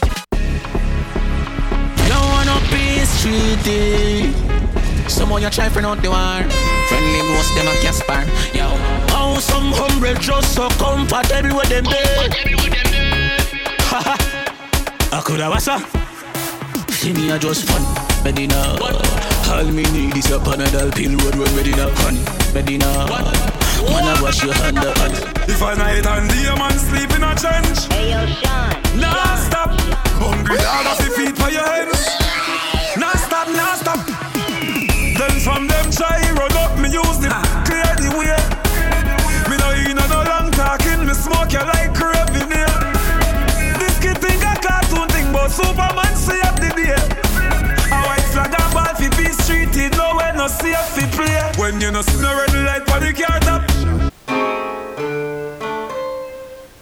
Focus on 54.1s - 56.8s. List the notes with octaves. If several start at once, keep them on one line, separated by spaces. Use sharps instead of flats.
A3 C4 C#4 D#4 F#4 G#4
D3 A4
A3 D4
C5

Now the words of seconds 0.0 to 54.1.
You wanna be streety Someone you try friend out the war Friendly ghost them a Caspar Yo Oh some humble just so comfortable with them Haha I coulda was a See me a just fun. Medina. All me need is a Panadol pill Road run Medina Fun Medina. Man I wash your hand up. If a night and day a man sleep in a trench Hey yo, Sean. Nah stop. Hungry dog off your feet for your hands. Nah stop, nah stop. Then from them try no safe fi play When you no see no red light for the car top